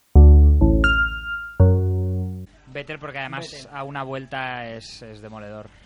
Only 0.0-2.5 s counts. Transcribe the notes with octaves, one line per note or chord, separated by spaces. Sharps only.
D2
A1
F6
F#2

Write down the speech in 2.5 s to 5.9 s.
Vettel porque además Vettel. a una vuelta es, es demoledor.